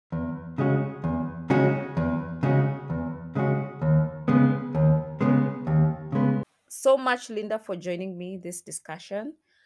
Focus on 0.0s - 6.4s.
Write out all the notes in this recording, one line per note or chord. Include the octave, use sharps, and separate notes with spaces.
E2
C#3 G#3 C#4 F#4
E2
C#3 G#3 C#4 F#4
E2
C#3 G#3 C#4 F#4
E2
C#3 G#3 C#4 F#4
D#2
C#3 G#3 B3
D#2
C#3 G#3 B3
D#2
C#3 G#3 B3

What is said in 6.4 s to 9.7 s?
so much, Linda, for joining me this discussion.